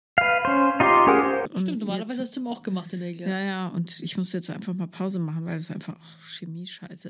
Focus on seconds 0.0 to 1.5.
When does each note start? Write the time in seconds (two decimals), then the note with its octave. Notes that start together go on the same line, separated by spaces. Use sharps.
0.18 B4 F5
0.45 C#4 C5
0.80 D#4 F4 G4 C6 D6
1.07 C#4 G4 G#4 A#4 F#5
1.23 C5